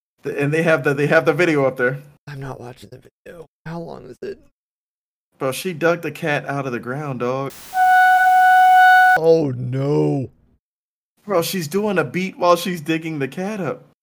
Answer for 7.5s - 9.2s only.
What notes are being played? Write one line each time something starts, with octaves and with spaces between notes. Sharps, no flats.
F#5
F#5